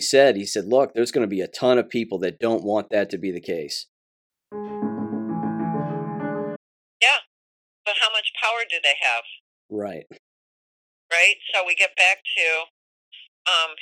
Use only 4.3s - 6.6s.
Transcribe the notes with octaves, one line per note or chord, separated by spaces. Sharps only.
G#3
G#3
A2
A2
A2
E3
A2
E3
D3
G#4
G#3
D4
G#4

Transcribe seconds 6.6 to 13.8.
Yeah. But how much power do they have? Right. Right? So we get back to um,